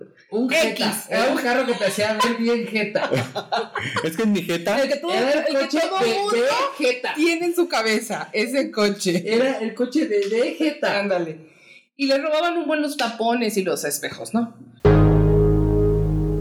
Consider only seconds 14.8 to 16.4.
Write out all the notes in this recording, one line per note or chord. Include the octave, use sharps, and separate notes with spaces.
G1 G#2 D#3 D#4 G#4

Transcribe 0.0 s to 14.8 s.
un X. jeta. Era un carro que te hacía ver bien jeta. Es que en mi jeta. El que todo, Era el el que coche todo de, mundo de jeta. tiene en su cabeza. Ese coche. Era el coche de, de jeta. Ándale. Y le robaban un buen los tapones y los espejos, ¿no?